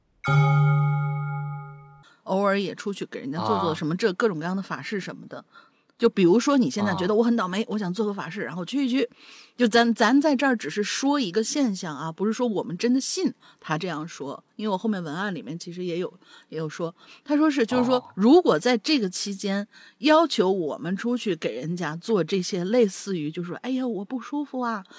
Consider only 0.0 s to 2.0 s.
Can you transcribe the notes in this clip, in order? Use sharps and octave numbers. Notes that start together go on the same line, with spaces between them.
D3 G#5 D#6 F6 C#7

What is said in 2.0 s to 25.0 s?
偶尔也出去给人家做做什么这各种各样的法事什么的。就比如说，你现在觉得我很倒霉，我想做个法事，然后去一去。就咱咱在这儿只是说一个现象啊，不是说我们真的信他这样说。因为我后面文案里面其实也有也有说，他说是就是说，如果在这个期间要求我们出去给人家做这些类似于就是说，哎呀我不舒服啊，